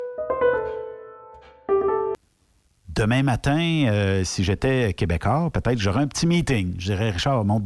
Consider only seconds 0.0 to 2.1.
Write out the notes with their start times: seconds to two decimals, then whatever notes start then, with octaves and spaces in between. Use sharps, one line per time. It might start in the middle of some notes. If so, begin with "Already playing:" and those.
Already playing: B4
0.18 D#5
0.30 C5
0.41 B4
0.53 A4
1.69 G4
1.81 G4
1.88 A4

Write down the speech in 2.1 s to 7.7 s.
Demain matin, euh, si j'étais québécois, peut-être j'aurais un petit meeting. Je dirais, Richard, monte